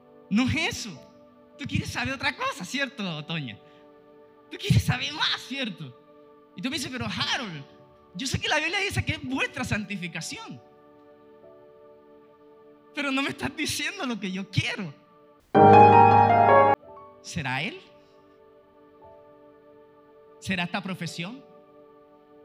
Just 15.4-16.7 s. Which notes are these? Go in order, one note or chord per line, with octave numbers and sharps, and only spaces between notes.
G#2 D#3 G3 A#3 G5
G#5
A#5
G#5
F5
C#5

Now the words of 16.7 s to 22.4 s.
¿Será Él? ¿Será esta profesión?